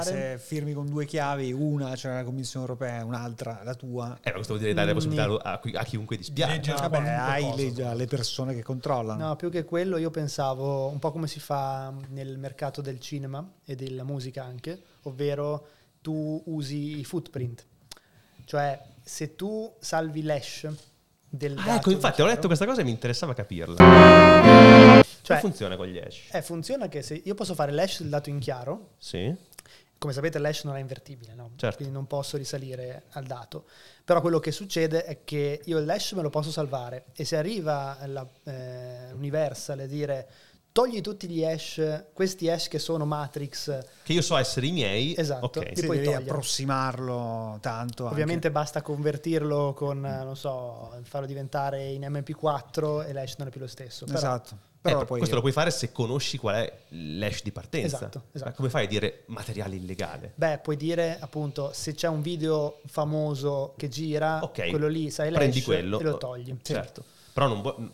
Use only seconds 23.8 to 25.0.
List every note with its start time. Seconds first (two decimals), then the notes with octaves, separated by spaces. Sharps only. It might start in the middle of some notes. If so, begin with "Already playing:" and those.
Already playing: F2 C3 F#3
23.94 D#4
24.43 A#2 A3 C4 F4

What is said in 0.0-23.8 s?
Se firmi con due chiavi, una c'è cioè la Commissione Europea, un'altra la tua... Eh, ma questo vuol dire dare la possibilità mm. a, a, chiunque di spiare. No, vabbè, hai le, le, persone che controllano. No, più che quello io pensavo un po' come si fa nel mercato del cinema e della musica anche, ovvero tu usi i footprint. Cioè, se tu salvi l'hash del ah, ecco, infatti ho letto questa cosa e mi interessava capirla.